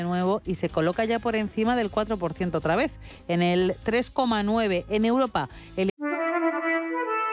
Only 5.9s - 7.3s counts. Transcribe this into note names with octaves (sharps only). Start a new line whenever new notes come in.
D4
F4
E4
F4
E4
D4
E4
B4
A4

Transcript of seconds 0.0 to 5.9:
nuevo y se coloca ya por encima del 4% otra vez, en el 3,9%. En Europa, el